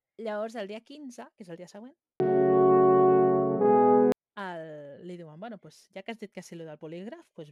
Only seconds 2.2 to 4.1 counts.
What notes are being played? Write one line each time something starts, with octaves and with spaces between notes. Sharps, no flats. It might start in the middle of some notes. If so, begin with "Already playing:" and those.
Already playing: C#3 F#3 A3 F#4
B2 G#3 B3 G#4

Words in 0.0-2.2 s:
Llavors, el dia 15, que és el dia següent,